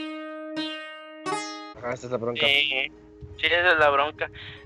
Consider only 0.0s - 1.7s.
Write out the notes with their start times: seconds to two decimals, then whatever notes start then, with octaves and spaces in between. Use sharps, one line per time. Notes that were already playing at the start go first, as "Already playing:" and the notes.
Already playing: D#4
0.56 D#4
1.26 F#4
1.32 G#4